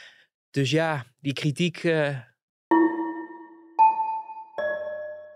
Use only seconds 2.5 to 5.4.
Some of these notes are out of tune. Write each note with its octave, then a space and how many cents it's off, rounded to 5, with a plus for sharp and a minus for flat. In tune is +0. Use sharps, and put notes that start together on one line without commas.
E4 +0
A5 +0
D#5 -45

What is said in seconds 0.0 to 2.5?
Dus ja, die kritiek, eh,